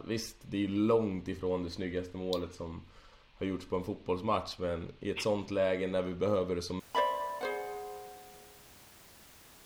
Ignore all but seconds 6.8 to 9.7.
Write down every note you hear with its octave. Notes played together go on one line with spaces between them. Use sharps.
C5 D5 E5 B5
G#4 C5 F#5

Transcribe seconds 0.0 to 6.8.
Visst, det är långt ifrån det snyggaste målet som har gjorts på en fotbollsmatch men i ett sånt läge när vi behöver det som